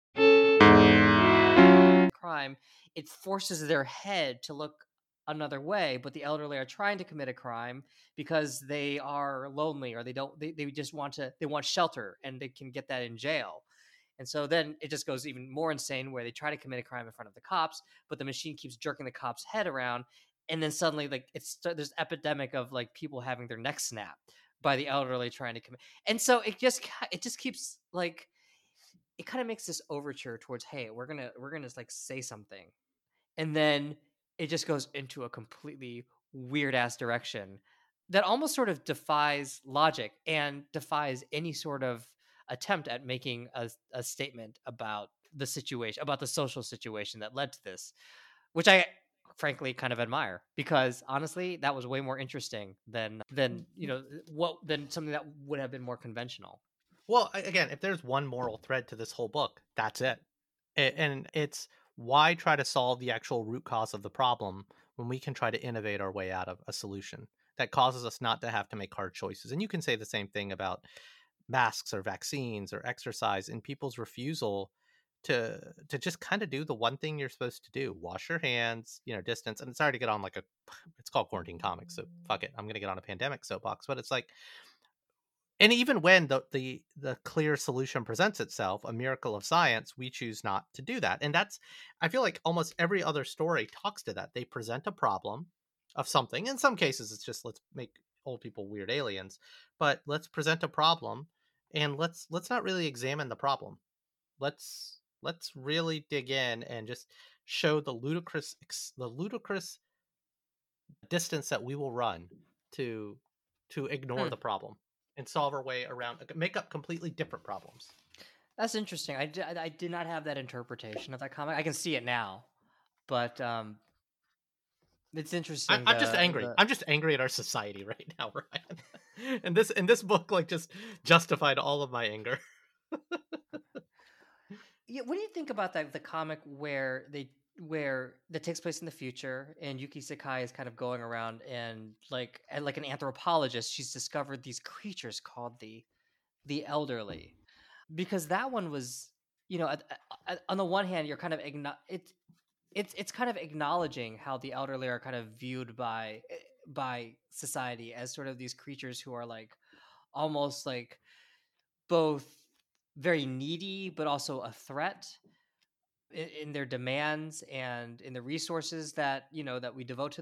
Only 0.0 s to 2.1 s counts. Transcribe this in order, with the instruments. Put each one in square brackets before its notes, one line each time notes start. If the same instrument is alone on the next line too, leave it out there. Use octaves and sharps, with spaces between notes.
[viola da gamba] C#4 A4
[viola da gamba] E2 [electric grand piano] G#2
[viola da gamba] E4 F#4
[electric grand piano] F#3 C#4 F4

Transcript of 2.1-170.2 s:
crime it forces their head to look another way but the elderly are trying to commit a crime because they are lonely or they don't they, they just want to they want shelter and they can get that in jail And so then it just goes even more insane where they try to commit a crime in front of the cops, but the machine keeps jerking the cop's head around. And then suddenly, like, it's there's epidemic of like people having their neck snapped by the elderly trying to commit. And so it just it just keeps like it kind of makes this overture towards hey we're gonna we're gonna like say something and then it just goes into a completely weird ass direction that almost sort of defies logic and defies any sort of attempt at making a, a statement about the situation about the social situation that led to this which i frankly kind of admire because honestly that was way more interesting than than mm, you mm. know what than something that would have been more conventional Well, again, if there's one moral thread to this whole book, that's it. And it's why try to solve the actual root cause of the problem when we can try to innovate our way out of a solution that causes us not to have to make hard choices. And you can say the same thing about masks or vaccines or exercise and people's refusal to to just kind of do the one thing you're supposed to do wash your hands you know distance and sorry to get on like a it's called quarantine comics so fuck it i'm gonna get on a pandemic soapbox but it's like and even when the, the the clear solution presents itself a miracle of science we choose not to do that and that's i feel like almost every other story talks to that they present a problem of something in some cases it's just let's make old people weird aliens but let's present a problem and let's let's not really examine the problem let's let's really dig in and just show the ludicrous the ludicrous distance that we will run to to ignore Hmm. the problem and solve our way around make up completely different problems That's interesting. I, I did not have that interpretation of that comic. I can see it now, but um, it's interesting. I, i'm just angry the- i'm just angry at our society right now ryan and this and this book like just justified all of my anger Yeah, what do you think about that? The comic where they where that takes place in the future, and Yuki Sakai is kind of going around and like and like an anthropologist, she's discovered these creatures called the the elderly, because that one was you know on the one hand you're kind of igno- it's it's it's kind of acknowledging how the elderly are kind of viewed by eh, by society as sort of these creatures who are like almost like both very needy but also a threat in, in their demands and in the resources that you know that we devote to